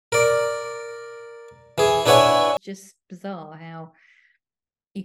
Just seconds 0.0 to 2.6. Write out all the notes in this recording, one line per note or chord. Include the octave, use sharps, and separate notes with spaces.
A#4 D5
E3 G#4
D4 E4 B4 C#5 F#5 G#5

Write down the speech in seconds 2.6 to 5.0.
just bizarre how you